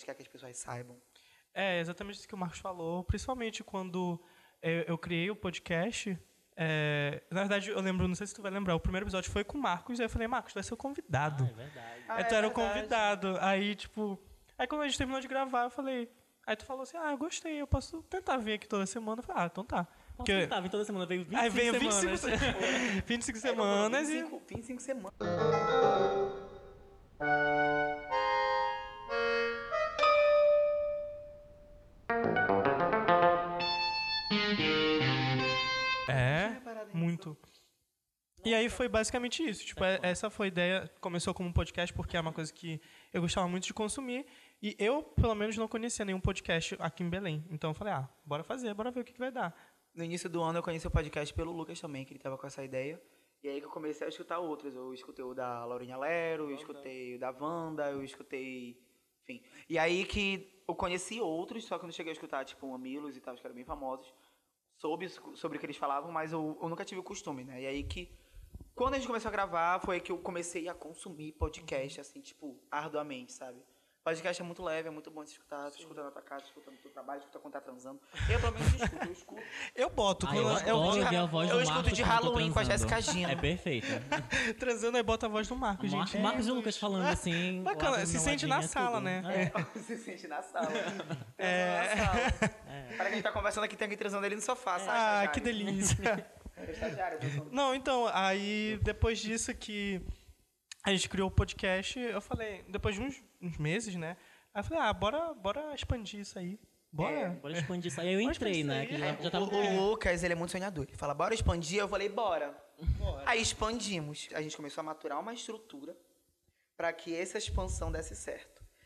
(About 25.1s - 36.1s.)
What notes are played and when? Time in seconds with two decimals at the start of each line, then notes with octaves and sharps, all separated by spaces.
25.21 G#2 F3
25.37 D#3 A3 D4
25.52 E5 G#5 C6
25.68 C4 A#4 B4
25.82 C#3 G#3 C4 D4
25.95 G2 F#3
27.21 D3 F#5
28.11 G#4 C5 A#5
29.09 A#3 C#5
29.72 D#5 E5
29.99 D5 D#6
32.10 A#3
32.24 A1
32.36 F#5
32.49 G2
32.65 C#3
32.80 F3
32.93 A3
33.08 F3
33.22 F3
33.61 A5
34.31 G#3
34.59 D#3
35.01 C3
35.39 C5